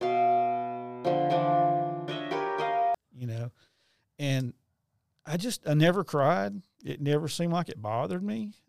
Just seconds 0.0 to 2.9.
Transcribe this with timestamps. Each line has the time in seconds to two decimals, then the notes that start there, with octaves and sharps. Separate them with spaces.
0.01 B2 F5
1.05 D3 F3
1.30 D3 E3 F3 D4
2.08 D4 C#5 D#5 E5
2.31 G4 A#4 B4 C#5
2.58 A#4 D#5 F5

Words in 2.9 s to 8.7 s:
You know, and I just I never cried. It never seemed like it bothered me.